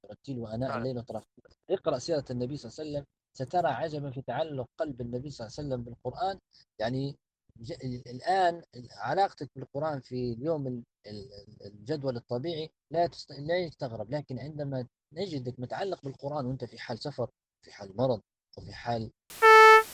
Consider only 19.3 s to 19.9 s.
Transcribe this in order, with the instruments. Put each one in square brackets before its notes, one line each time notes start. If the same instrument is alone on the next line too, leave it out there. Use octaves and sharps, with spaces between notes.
[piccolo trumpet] A4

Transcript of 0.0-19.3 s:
ترتيل أناء الليل وطرف اقرأ سيرة النبي صلى الله عليه وسلم سترى عجبا في تعلق قلب النبي صلى الله عليه وسلم بالقرآن. يعني الآن علاقتك بالقرآن في اليوم الجدول الطبيعي لا تست... لا يستغرب لكن عندما نجدك متعلق بالقرآن وأنت في حال سفر في حال مرض أو في حال